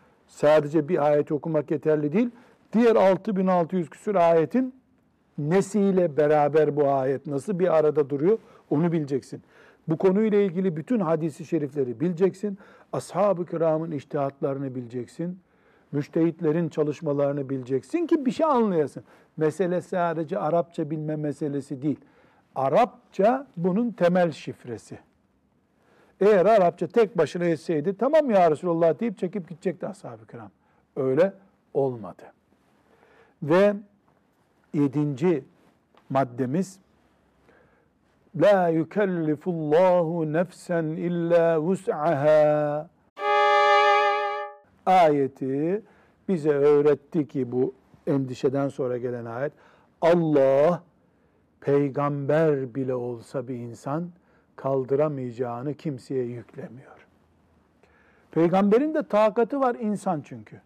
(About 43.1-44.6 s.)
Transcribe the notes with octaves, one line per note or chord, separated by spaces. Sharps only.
G#4 D5